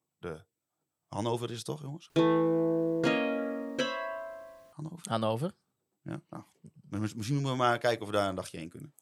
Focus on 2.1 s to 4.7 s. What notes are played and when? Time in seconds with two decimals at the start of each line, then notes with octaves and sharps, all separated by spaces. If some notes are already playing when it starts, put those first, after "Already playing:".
2.16 E3 A3
3.04 A#3 C#4 D#5
3.79 C5 C#5 E5 B5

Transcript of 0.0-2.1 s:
de Hannover is het toch jongens?